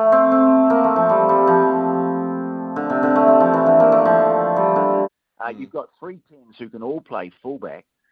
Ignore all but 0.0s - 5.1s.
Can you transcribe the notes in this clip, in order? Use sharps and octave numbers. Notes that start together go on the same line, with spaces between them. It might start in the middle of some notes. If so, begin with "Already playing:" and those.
Already playing: A3
C4
C4
A#3
A3
F3
G3
G3
F3
D3
C3
D3
A3
C4
F3
E3
D3
A#3
A3
F3
G3
D3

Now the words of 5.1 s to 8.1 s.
Uh, mm. You've got three teams who can all play fullback.